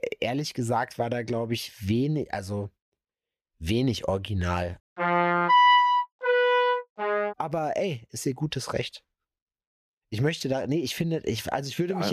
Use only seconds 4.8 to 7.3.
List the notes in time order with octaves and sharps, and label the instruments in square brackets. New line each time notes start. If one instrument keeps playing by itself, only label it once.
[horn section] F3
B5
B4
G#3